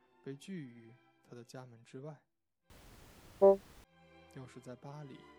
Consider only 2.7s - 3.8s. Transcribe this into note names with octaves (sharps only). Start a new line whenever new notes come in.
G3